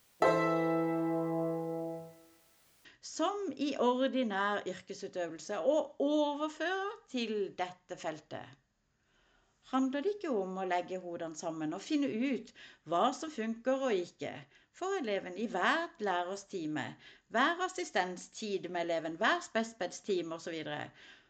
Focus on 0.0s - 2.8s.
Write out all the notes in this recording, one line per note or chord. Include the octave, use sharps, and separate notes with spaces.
E3 A4 C5 E5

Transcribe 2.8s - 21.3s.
som i ordinær yrkesutøvelse og overfører til dette feltet? Handler det ikke om å legge hodene sammen og finne ut hva som funker og ikke for eleven i hvert lærers time, hver assistenstid med eleven, hver spespeds time osv.,